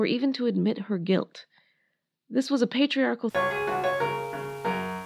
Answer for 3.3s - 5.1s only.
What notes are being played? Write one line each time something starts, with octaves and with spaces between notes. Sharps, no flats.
C#2 C#5
G#4
C#2 F#4
C#5
C#3 A#4
C#3
F#2 A#4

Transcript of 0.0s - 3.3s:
even to admit her guilt. This was a patriarchal